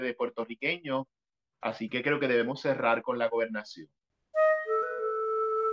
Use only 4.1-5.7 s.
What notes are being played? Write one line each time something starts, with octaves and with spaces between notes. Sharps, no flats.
D#5
A4
B4
A4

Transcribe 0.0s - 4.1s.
de puertorriqueños, así que creo que debemos cerrar con la gobernación.